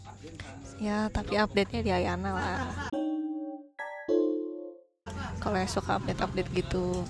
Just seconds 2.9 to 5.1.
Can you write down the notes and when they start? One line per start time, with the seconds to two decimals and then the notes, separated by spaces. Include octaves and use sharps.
2.93 D4 D#4 C#5 G5
3.79 D5 G5 A5 A#5 G#6 B6
4.08 D#4 F4 A4 C5 C#5